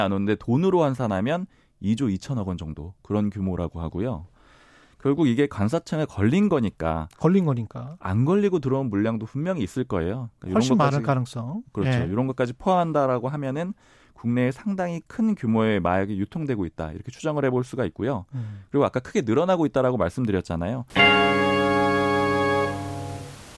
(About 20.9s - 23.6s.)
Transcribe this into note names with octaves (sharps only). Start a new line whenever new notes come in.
G2 C#3 G#4 C#5 F5